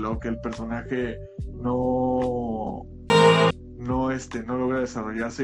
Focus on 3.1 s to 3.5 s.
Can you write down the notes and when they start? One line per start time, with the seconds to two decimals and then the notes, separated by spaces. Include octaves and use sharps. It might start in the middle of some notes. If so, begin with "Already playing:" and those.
Already playing: A2 E3 G#3 C4 A#4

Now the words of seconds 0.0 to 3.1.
que el personaje no,